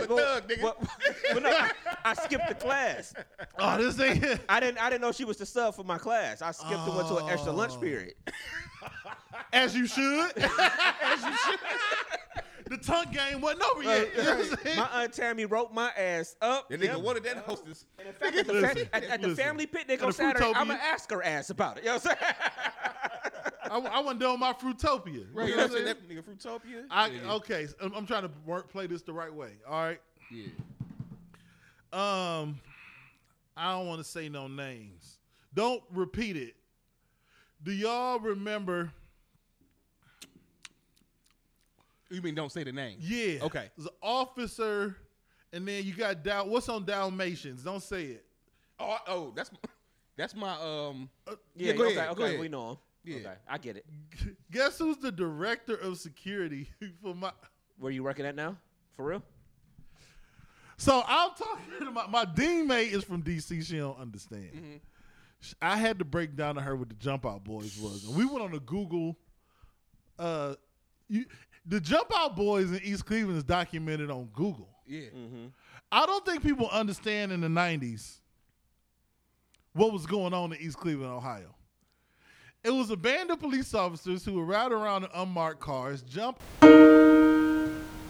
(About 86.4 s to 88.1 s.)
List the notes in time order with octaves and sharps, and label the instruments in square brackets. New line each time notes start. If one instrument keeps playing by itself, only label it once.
[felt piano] D#4 A#4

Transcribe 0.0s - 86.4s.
a well- thug, nigga. well- well, no, I, I skipped the class. Oh, this thing. I didn't I didn't know she was the sub for my class. I skipped and went to an extra lunch period. As you should. As you should. The tongue game wasn't over yet. You know what my aunt Tammy wrote my ass up. that nigga Yep. wanted that hostess. In fact, at the, Listen, fa- at, at the family picnic on Saturday, I'm gonna ask her ass about it. You know what I'm saying? I, I wasn't doing my Fruitopia. Right, You you know know what I'm that saying? nigga Fruitopia? I, Yeah. okay, so I'm, I'm trying to work, play this the right way. All right. Yeah. Um, I don't want to say no names. Don't repeat it. Do y'all remember? You mean don't say the name? Yeah. Okay. There's an officer, and then you got Dal. What's on Dalmatians? Don't say it. Oh, oh, that's that's my um. Yeah, go okay, ahead, okay, go ahead. we know him. Yeah. Okay, I get it. Guess who's the director of security for my? Where you working at now? For real? So I'm talking to my my dean mate is from DC. She don't understand. Mm-hmm. I had to break down to her what the Jump Out Boys was, and we went on a Google. Uh, you, the Jump Out Boys in East Cleveland is documented on Google. Yeah. Mm-hmm. I don't think people understand in the '90s what was going on in East Cleveland, Ohio. It was a band of police officers who would ride around in unmarked cars, jump